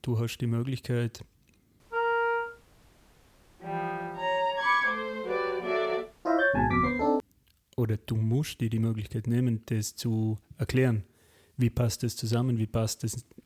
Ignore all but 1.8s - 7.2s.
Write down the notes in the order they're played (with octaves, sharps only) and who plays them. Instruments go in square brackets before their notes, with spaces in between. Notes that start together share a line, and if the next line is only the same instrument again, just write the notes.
[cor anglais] A#4
[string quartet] E3 F3 G3
C#5 A#5
B5 C#6 D6 G#6
A3 C5
F#3 F#4 G4 B4 D5
F#3 A#3 F#4 A4 D5 E5
[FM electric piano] E4 F4 C5 D#5 E5
C#5 G6 A6
G#1 G#2 B2 G#5 A5
G1 F2 B2 D6 B6
D2 B3 C5 C7
C4 D4 D#4 A4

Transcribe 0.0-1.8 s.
du hast die Möglichkeit